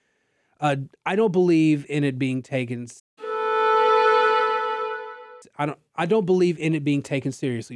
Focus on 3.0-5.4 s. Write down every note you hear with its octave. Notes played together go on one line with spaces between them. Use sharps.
A4 B4